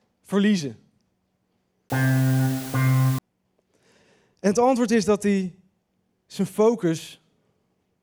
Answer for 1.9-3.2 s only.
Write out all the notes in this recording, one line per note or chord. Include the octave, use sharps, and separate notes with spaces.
C3
C3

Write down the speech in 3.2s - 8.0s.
En het antwoord is dat hij zijn focus,